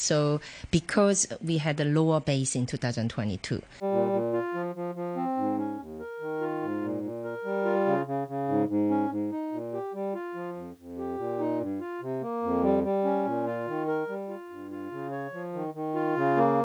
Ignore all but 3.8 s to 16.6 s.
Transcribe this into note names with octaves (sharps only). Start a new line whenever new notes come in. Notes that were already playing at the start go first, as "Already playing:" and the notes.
Already playing: G3
A#2
A#2
F4
F3
F3
F3
C4
G#2
C#4
D#2
A#4
D#3
F4
G#2
A#2
A#2
A#4
G3
F4
C#3
C#3
C#3
G#2
G#2
C#4
G#2
D#4
A#2
G4
G3
F4
F3
F2
F2
G4
A#2
D#4
G2
F4
C3
A#3
F2
G3
G3
C#4
A#2
F4
D#3
A#4
G3
F4
G2
F4
C#3
C#5
F3
D#3
D#3
F4
C#3
A#3